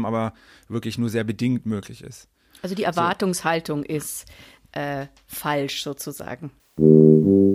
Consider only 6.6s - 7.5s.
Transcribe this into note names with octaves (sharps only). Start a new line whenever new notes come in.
D#2
G2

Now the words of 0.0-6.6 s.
aber wirklich nur sehr bedingt möglich ist. Also die Erwartungshaltung so. ist, äh, falsch sozusagen.